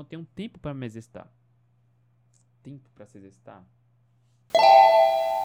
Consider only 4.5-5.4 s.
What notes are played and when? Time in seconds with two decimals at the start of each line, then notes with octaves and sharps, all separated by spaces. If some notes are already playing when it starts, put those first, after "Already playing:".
4.55 E5
4.59 A5
4.63 G5